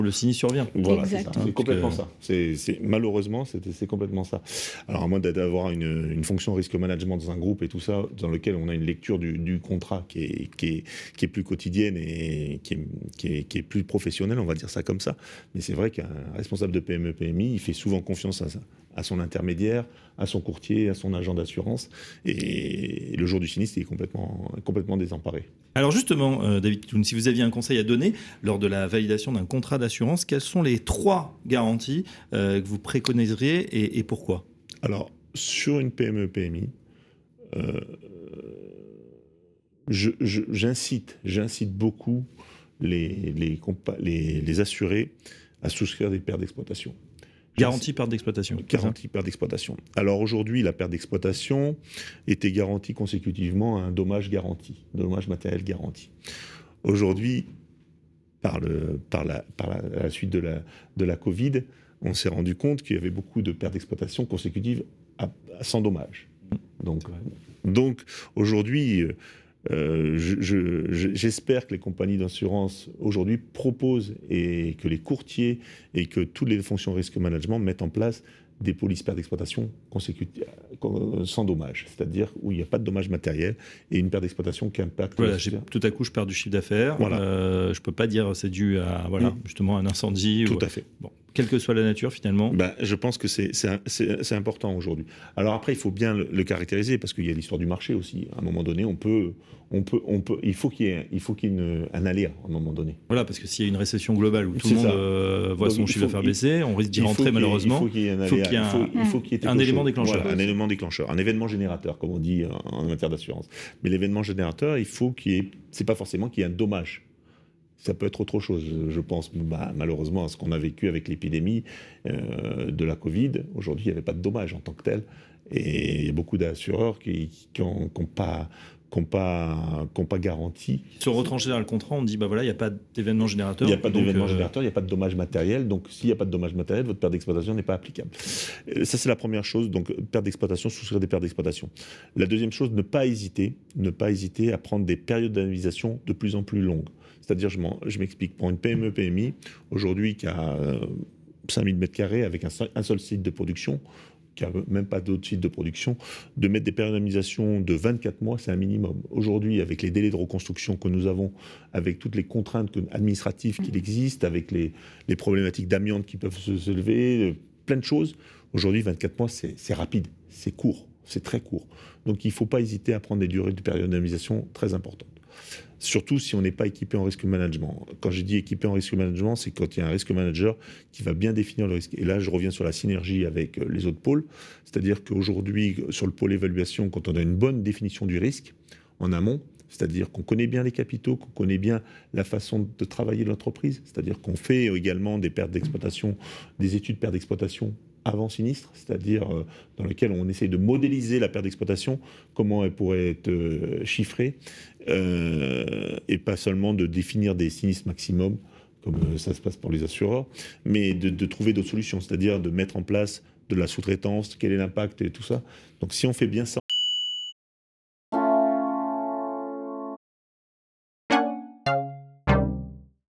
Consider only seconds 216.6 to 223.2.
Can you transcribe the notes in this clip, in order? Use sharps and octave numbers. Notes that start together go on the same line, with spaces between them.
F#7
A3 C#4 F4
A#3 C#4 D4 F#5 G#5
C#3 F5
C#2 C3 D#3 G3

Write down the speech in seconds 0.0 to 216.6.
le sinistre survient. Voilà, c'est complètement ça. C'est malheureusement c'est complètement ça. Alors à moins d'avoir une, une, fonction risque management dans un groupe et tout ça, dans lequel on a une lecture du, du contrat qui est, qui est, qui est plus quotidienne et qui est, qui est, qui est plus professionnelle, on va dire ça comme ça. Mais c'est vrai qu'un responsable de PME PMI, il fait souvent confiance à, à son intermédiaire, à son courtier, à son agent d'assurance. Et le jour du sinistre, il est complètement, complètement désemparé. Alors justement, euh, David si vous aviez un conseil à donner lors de la validation d'un contrat d'assurance, quelles sont les trois garanties euh, que vous préconiseriez et, pourquoi? Alors, sur une PME PMI, euh, j'incite, j'incite beaucoup les, les, les, les assurés à souscrire des pertes d'exploitation. Garantie perte d'exploitation. Garantie perte d'exploitation. Alors aujourd'hui, la perte d'exploitation était garantie consécutivement à un dommage garanti, dommage matériel garanti. Aujourd'hui, par, le, par, la, par la, suite de la, de la Covid, on s'est rendu compte qu'il y avait beaucoup de pertes d'exploitation consécutives à, sans dommage. Donc, donc aujourd'hui, euh, euh, j'espère que les compagnies d'assurance aujourd'hui proposent et que les courtiers et que toutes les fonctions risque management mettent en place des polices perte d'exploitation euh, sans dommage, c'est-à-dire où il n'y a pas de dommage matériel et une perte d'exploitation qui impacte. Voilà, tout à coup je perds du chiffre d'affaires. Voilà. Euh, je peux pas dire c'est dû à voilà mm. justement un incendie. Tout à fait. Bon, quelle que soit la nature finalement bah, Je pense que c'est important aujourd'hui. Alors après, il faut bien le, caractériser parce qu'il y a l'histoire du marché aussi. À un moment donné, on peut, on peut, on peut, il faut qu'il y ait, il faut qu'il y ait un aléa à un moment donné. Voilà, parce que s'il y a une récession globale où tout le monde euh, voit son chiffre d'affaires baisser, on risque d'y rentrer malheureusement. Il faut qu'il y ait un aléa. Il faut qu'il y ait un élément déclencheur. un élément déclencheur, un événement générateur, comme on dit en matière d'assurance. Mais l'événement générateur, il faut qu'il y ait, c'est pas forcément qu'il y ait un dommage ça peut être autre chose. Je pense malheureusement à ce qu'on a vécu avec l'épidémie euh, de la Covid. Aujourd'hui, il n'y avait pas de dommages en tant que tel. Et il y a beaucoup d'assureurs qui n'ont pas n'ont pas, pas garanti. Se retrancher dans le contrat, on dit bah voilà, il n'y a pas d'événement générateur. Il n'y a pas d'événement euh, générateur, il n'y a pas de dommage matériel. Donc s'il n'y a pas de dommage matériel, votre perte d'exploitation n'est pas applicable. Euh, ça, c'est la première chose. Donc perte d'exploitation, souscrire des pertes d'exploitation. La deuxième chose, ne pas hésiter, ne pas hésiter à prendre des périodes d'indemnisation de plus en plus longues. C'est-à-dire, je m'explique, pour une PME PMI, aujourd'hui qui a 5000 euh, m2 avec un, seul site de production, qui n'a même pas d'autres sites de production, de mettre des périodes d'indemnisation de 24 mois, c'est un minimum. Aujourd'hui, avec les délais de reconstruction que nous avons, avec toutes les contraintes administratives qui existent, avec les, problématiques d'amiante qui peuvent se, lever, euh, plein de choses, aujourd'hui, 24 mois, c'est rapide, c'est court, c'est très court. Donc il ne faut pas hésiter à prendre des durées de période d'indemnisation très importantes. Surtout si on n'est pas équipé en risque management. Quand je dis équipé en risque management, c'est quand il y a un risque manager qui va bien définir le risque. Et là, je reviens sur la synergie avec euh, les autres pôles. C'est-à-dire qu'aujourd'hui, sur le pôle évaluation, quand on a une bonne définition du risque en amont, c'est-à-dire qu'on connaît bien les capitaux, qu'on connaît bien la façon de travailler l'entreprise, c'est-à-dire qu'on fait également des pertes d'exploitation, des études de pertes d'exploitation avant sinistre, c'est-à-dire euh, dans lequel on essaye de modéliser la perte d'exploitation, comment elle pourrait être euh, chiffrée, euh, et pas seulement de définir des sinistres maximum, comme ça se passe pour les assureurs, mais de, trouver d'autres solutions, c'est-à-dire de mettre en place de la sous-traitance, quel est l'impact et tout ça. Donc si on fait bien ça